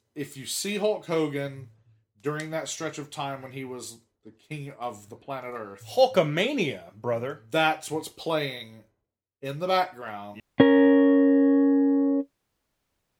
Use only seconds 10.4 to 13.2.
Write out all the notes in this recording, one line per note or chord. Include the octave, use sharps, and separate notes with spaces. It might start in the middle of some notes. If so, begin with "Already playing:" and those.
C#4 A#4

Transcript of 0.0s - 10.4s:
If you see Hulk Hogan during that stretch of time when he was the king of the planet Earth, Hulkamania, brother. that's what's playing in the background.